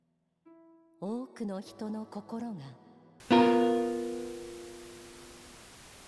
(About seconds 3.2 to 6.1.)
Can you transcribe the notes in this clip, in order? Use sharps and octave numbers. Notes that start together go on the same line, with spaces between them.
B3 F4 A#4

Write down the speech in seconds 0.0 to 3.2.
多くの人の心が